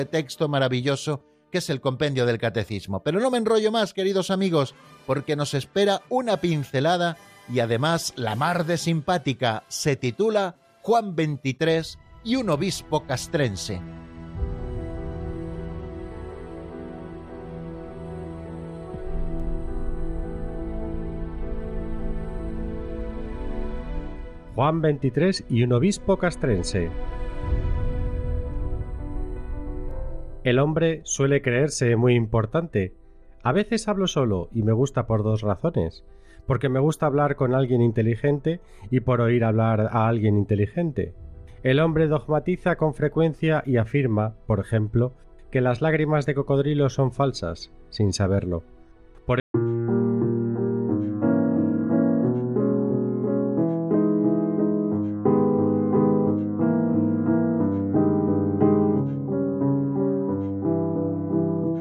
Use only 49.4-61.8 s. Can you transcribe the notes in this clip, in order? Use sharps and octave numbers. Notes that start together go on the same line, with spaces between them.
A#2
G3 A#3
A#2
G3 A#3
G#2
E3 A#3 C#4
G#2
E3 A#3 C#4
B2
G#3 C#4
B2
G#3 C#4
E3
G#3 D#4
E3
G#3 D#4
G#2
D#3 G#3 B3 G4
G#2
D#3 G#3 B3 G4
G#2
E3 A#3
G#2
E3 A#3
G2
D#3 G#3 D#4 G4
G2
D#3 G#3 D#4 G4
C#3
G3 C#4
C#3
G3 C#4
G2
E3 G3
G2
E3 G3
E3